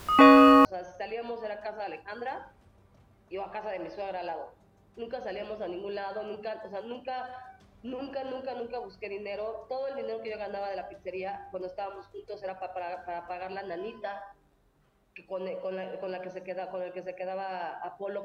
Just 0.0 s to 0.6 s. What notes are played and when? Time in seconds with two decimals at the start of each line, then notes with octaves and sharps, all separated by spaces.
0.09 D#6
0.19 C#4 B4 D#5 G#5 C#6
0.37 D#6